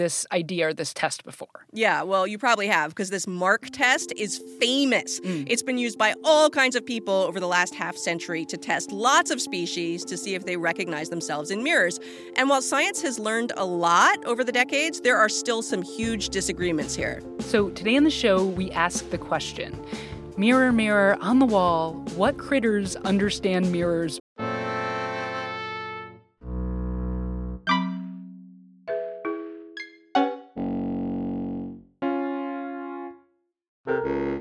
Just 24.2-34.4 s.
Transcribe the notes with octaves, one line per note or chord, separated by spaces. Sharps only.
F#2 A#2 A3 C4 A4
B1
F#3 C4 B5 D6 G6
G#4 B4 E5
E4 G#4
G#6 C7
C#4 G4 B4 F#5
F#1
C#4 F4
C3 A4 A#4
C#2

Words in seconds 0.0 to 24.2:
this idea or this test before. Yeah, well, you probably have because this mark test is famous. Mm. It's been used by all kinds of people over the last half century to test lots of species to see if they recognize themselves in mirrors. And while science has learned a lot over the decades, there are still some huge disagreements here. So today on the show, we ask the question Mirror, mirror on the wall, what critters understand mirrors